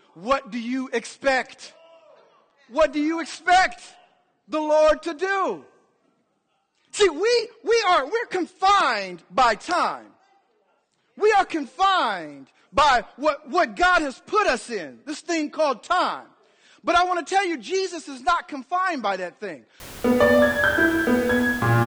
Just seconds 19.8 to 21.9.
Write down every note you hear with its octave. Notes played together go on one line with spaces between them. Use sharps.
B3
D5
G#6
G6
E4
B3
G#6
A#2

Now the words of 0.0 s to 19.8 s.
What do you expect? What do you expect the Lord to do? See, we, we are, we're confined by time. We are confined by what, what God has put us in, this thing called time. But I want to tell you, Jesus is not confined by that thing.